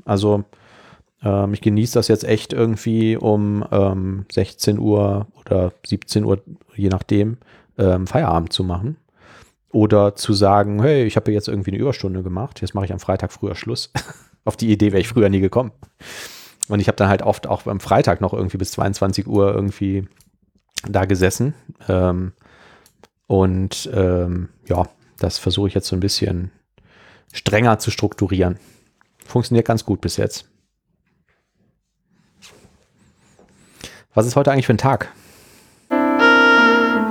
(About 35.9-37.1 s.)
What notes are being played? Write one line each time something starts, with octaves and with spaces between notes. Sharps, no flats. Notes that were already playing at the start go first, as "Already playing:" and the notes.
Already playing: C4 D4 E4
C4 A#4
A#3
A3